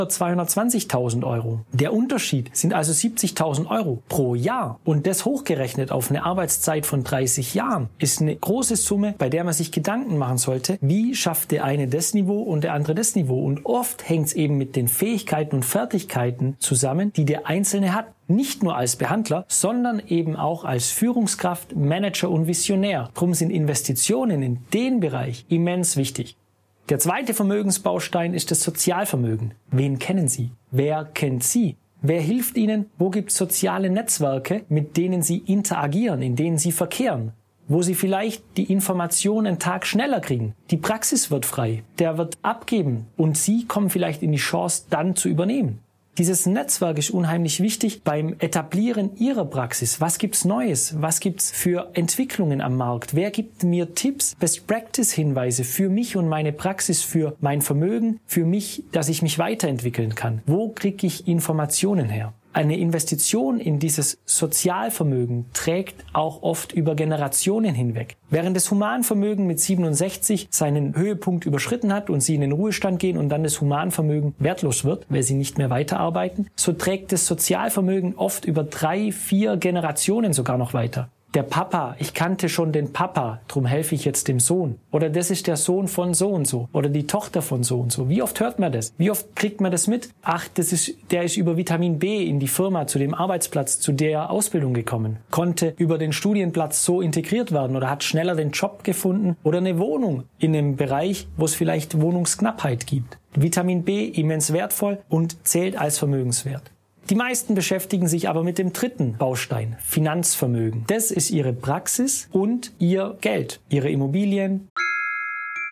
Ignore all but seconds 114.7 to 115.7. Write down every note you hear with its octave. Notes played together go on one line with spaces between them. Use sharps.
E6 F6 G#6 C7 C#7 D#7
D7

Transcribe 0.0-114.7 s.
220.000 Euro. Der Unterschied sind also 70.000 Euro pro Jahr. Und das hochgerechnet auf eine Arbeitszeit von 30 Jahren ist eine große Summe, bei der man sich machen sollte, wie schafft der eine das Niveau und der andere das Niveau. Und oft hängt es eben mit den Fähigkeiten und Fertigkeiten zusammen, die der Einzelne hat nicht nur als Behandler, sondern eben auch als Führungskraft, Manager und Visionär. Drum sind Investitionen in den Bereich immens wichtig. Der zweite Vermögensbaustein ist das Sozialvermögen. Wen kennen Sie? Wer kennt Sie? Wer hilft Ihnen? Wo gibt es soziale Netzwerke, mit denen Sie interagieren, in denen Sie verkehren? Wo Sie vielleicht die Informationen einen Tag schneller kriegen. Die Praxis wird frei. Der wird abgeben und Sie kommen vielleicht in die Chance, dann zu übernehmen. Dieses Netzwerk ist unheimlich wichtig beim Etablieren Ihrer Praxis. Was gibt's Neues? Was gibt's für Entwicklungen am Markt? Wer gibt mir Tipps, Best Practice Hinweise für mich und meine Praxis, für mein Vermögen, für mich, dass ich mich weiterentwickeln kann? Wo kriege ich Informationen her? Eine Investition in dieses Sozialvermögen trägt auch oft über Generationen hinweg. Während das Humanvermögen mit 67 seinen Höhepunkt überschritten hat und sie in den Ruhestand gehen und dann das Humanvermögen wertlos wird, weil sie nicht mehr weiterarbeiten, so trägt das Sozialvermögen oft über drei, vier Generationen sogar noch weiter der Papa, ich kannte schon den Papa, drum helfe ich jetzt dem Sohn. Oder das ist der Sohn von so und so. Oder die Tochter von so und so. Wie oft hört man das? Wie oft kriegt man das mit? Ach, das ist, der ist über Vitamin B in die Firma, zu dem Arbeitsplatz, zu der Ausbildung gekommen. Konnte über den Studienplatz so integriert werden oder hat schneller den Job gefunden oder eine Wohnung in einem Bereich, wo es vielleicht Wohnungsknappheit gibt. Vitamin B immens wertvoll und zählt als Vermögenswert. Die meisten beschäftigen sich aber mit dem dritten Baustein, Finanzvermögen. Das ist ihre Praxis und ihr Geld, ihre Immobilien